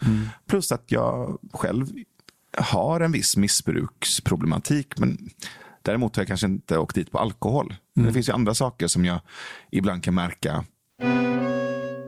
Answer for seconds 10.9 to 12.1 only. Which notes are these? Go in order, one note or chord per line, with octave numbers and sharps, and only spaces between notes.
C3 B3 B4
C#5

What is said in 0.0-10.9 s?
Mm. Plus att jag själv har en viss missbruksproblematik. Men däremot har jag kanske inte åkt dit på alkohol. Mm. Det finns ju andra saker som jag ibland kan märka